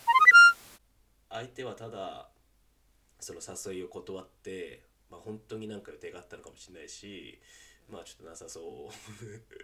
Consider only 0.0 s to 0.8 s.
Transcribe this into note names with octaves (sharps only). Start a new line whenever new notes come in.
A#5
C6
D#6
B6
F6